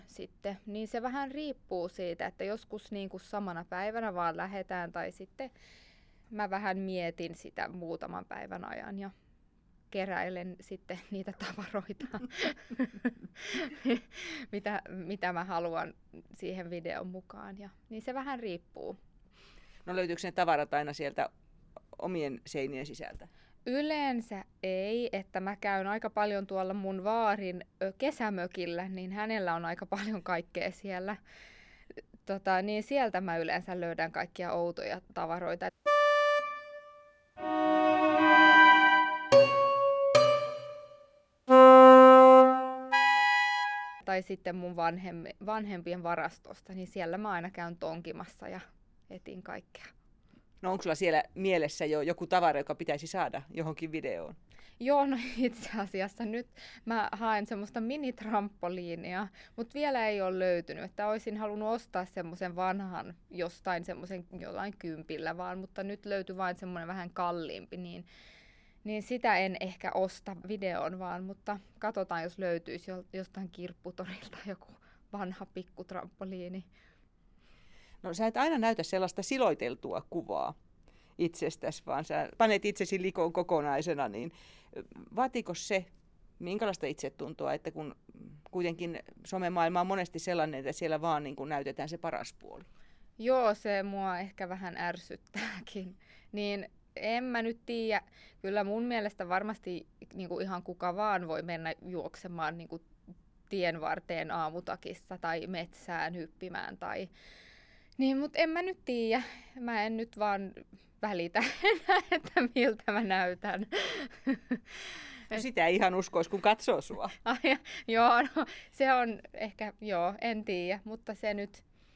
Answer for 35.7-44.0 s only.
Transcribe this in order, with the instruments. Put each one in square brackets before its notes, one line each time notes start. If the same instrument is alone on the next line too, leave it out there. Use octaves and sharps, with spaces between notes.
[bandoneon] D5
[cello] D#4 F#4
[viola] G5 B5
[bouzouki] C#5
D5
[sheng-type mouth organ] C4
G#5 B5